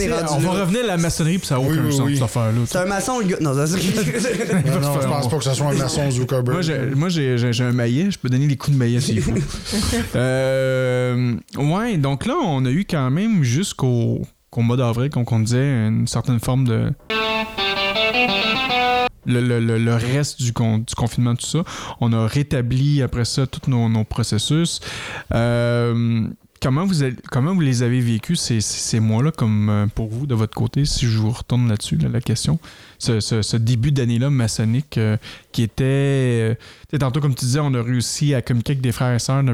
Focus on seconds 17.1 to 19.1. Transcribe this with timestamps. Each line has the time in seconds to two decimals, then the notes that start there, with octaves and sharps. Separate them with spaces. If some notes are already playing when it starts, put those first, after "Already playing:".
Already playing: A3
17.58 G3
17.76 G3
17.96 A3
18.14 B3
18.29 G3
18.42 A3
18.55 C4
18.70 B3